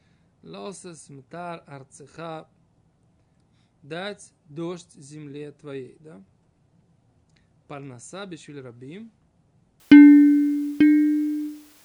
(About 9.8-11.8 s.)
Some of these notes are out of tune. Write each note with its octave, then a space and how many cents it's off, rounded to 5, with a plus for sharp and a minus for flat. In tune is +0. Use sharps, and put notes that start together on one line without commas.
D4 -20
D4 +35